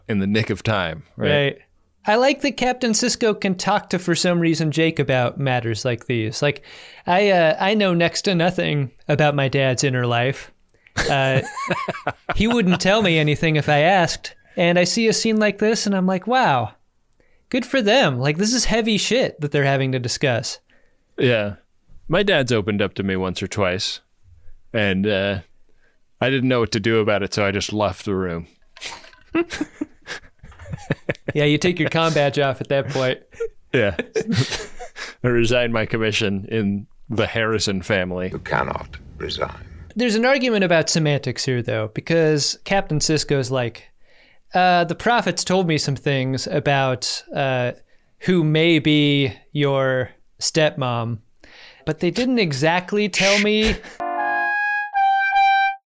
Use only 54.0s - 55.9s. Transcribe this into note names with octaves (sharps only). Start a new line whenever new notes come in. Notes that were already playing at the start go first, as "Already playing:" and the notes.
Already playing: B3 D4 F4
G#5
G5
G5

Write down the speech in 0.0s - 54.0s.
in the nick of time. Right. Right. I like that Captain Sisko can talk to, for some reason, Jake about matters like these. Like, I uh, I know next to nothing about my dad's inner life. Uh, he wouldn't tell me anything if I asked. And I see a scene like this, and I'm like, wow, good for them. Like, this is heavy shit that they're having to discuss. Yeah. My dad's opened up to me once or twice, and uh, I didn't know what to do about it, so I just left the room. Yeah, you take your com badge off at that point. Yeah. I resigned my commission in the Harrison family. You cannot resign. There's an argument about semantics here, though, because Captain Sisko's like, uh, the prophets told me some things about uh, who may be your stepmom, but they didn't exactly tell me.